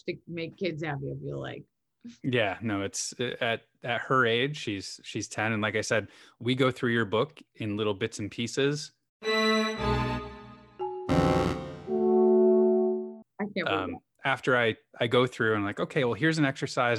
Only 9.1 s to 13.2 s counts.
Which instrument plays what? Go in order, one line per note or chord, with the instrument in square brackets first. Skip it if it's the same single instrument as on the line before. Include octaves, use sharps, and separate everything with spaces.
[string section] A3 B6
B1 G#3 A5
[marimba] F#4 G#5 A5
[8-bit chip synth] B1 F2 [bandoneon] B2 C4 [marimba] D3 E3 C#4
[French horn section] A3 F#4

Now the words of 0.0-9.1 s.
to make kids happy. I feel like. yeah no it's uh, at at her age she's she's 10 and like i said we go through your book in little bits and pieces